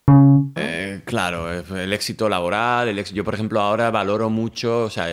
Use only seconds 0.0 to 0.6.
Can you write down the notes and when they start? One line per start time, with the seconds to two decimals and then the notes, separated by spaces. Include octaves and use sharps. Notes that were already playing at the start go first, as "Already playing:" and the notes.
0.08 C#3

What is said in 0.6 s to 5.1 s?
Eh, claro, el éxito laboral, el éxito- yo por ejemplo ahora valoro mucho, o sea,